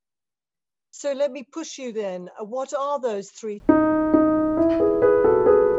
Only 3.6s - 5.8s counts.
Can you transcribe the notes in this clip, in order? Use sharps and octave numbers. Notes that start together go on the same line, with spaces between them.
D#4
D#4
E4
G#4 B4
G#4 B4
F#4 A4
G#4 B4